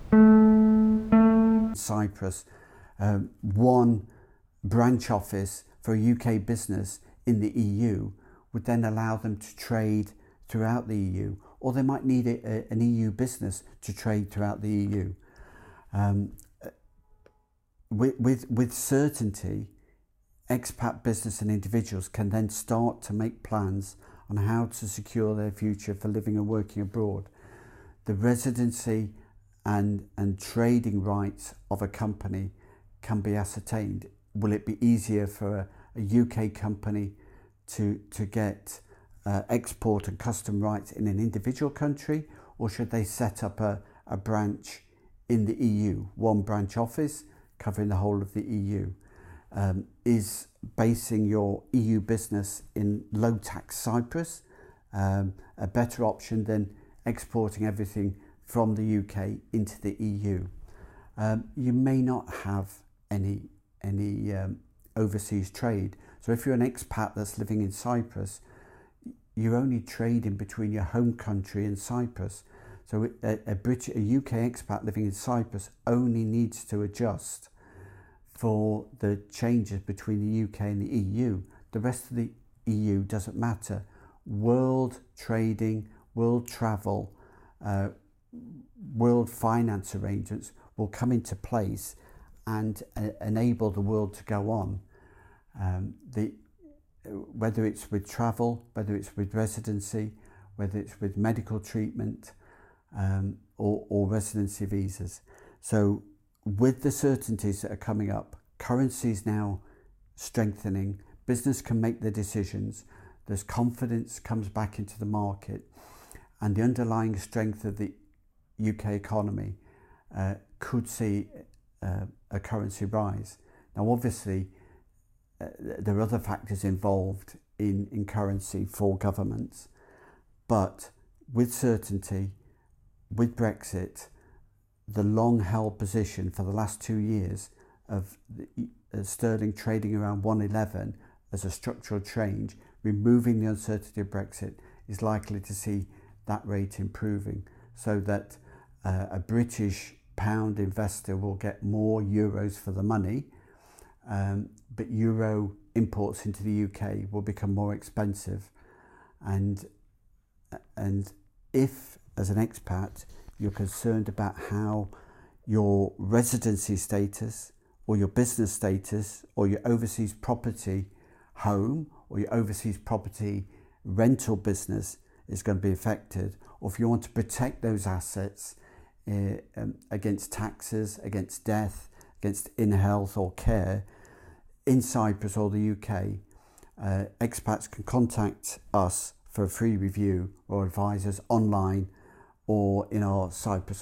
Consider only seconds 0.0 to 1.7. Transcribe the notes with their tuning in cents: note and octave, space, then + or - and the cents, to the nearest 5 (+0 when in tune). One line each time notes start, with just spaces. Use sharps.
A3 -20
A3 +25